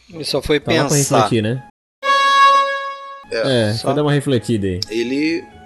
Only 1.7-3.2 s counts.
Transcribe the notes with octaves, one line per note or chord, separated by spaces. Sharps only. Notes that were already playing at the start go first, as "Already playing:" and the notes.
C#5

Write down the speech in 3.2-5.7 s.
É, É, só- dar uma refletida aí. Ele